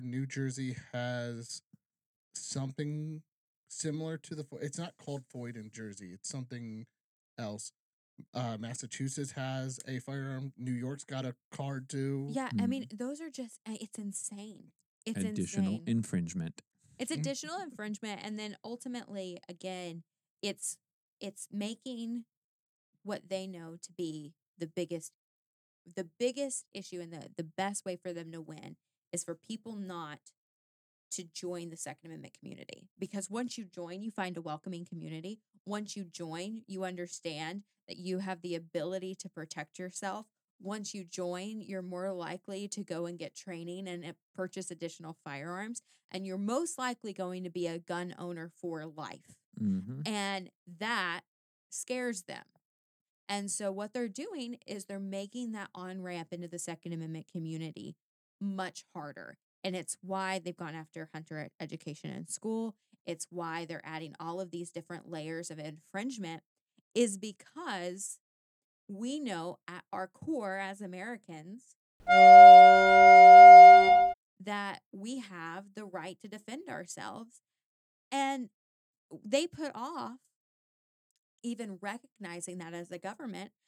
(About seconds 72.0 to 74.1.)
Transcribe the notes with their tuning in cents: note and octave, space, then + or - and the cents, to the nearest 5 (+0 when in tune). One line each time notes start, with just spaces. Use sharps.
G3 -35 F5 +30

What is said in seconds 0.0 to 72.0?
New Jersey has something similar to the. Fo- It's not called FOID in Jersey. It's something else. Uh, Massachusetts has a firearm. New York's got a card too. Yeah, I mean those are just uh, it's insane. It's Additional insane. infringement. It's Mhm. additional infringement, and then ultimately, again, it's it's making what they know to be the biggest, the biggest issue, and the the best way for them to win is for people not to join the Second Amendment community. Because once you join, you find a welcoming community. Once you join, you understand that you have the ability to protect yourself. Once you join, you're more likely to go and get training and uh, purchase additional firearms and you're most likely going to be a gun owner for life. hmm And that scares them. And so, what they're doing is they're making that on ramp into the Second Amendment community much harder. And it's why they've gone after hunter ed- education in school. It's why they're adding all of these different layers of infringement, is because we know at our core as Americans